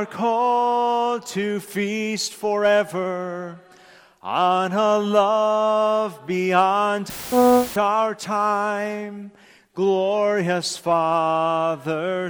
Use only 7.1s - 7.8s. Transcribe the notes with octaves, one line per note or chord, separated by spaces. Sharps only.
B3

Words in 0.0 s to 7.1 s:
called to feast forever on a love beyond